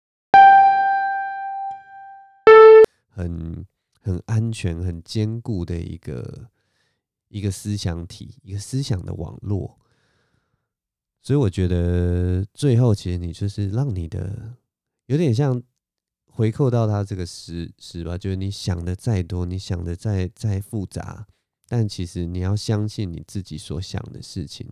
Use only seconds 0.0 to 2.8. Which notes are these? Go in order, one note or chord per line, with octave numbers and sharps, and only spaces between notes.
G5
A4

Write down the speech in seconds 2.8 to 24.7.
很。很安全、很坚固的一个一个思想体，一个思想的网络。所以我觉得最后，其实你就是让你的有点像回扣到他这个诗诗吧，就是你想的再多，你想的再再复杂，但其实你要相信你自己所想的事情。